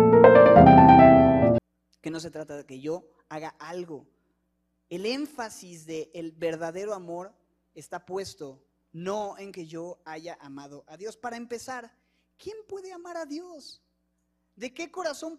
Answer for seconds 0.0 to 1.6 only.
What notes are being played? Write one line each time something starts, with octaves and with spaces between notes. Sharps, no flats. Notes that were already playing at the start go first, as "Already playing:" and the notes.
Already playing: A#2 F3 A3 A4
A#4
C5
D5
D5
E2 C3 G3 F5
G5
A5
G5
E5
A#2 D5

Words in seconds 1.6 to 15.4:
que no se trata de que yo haga algo. El énfasis del el verdadero amor está puesto no en que yo haya amado a Dios. Para empezar, ¿quién puede amar a Dios? ¿De qué corazón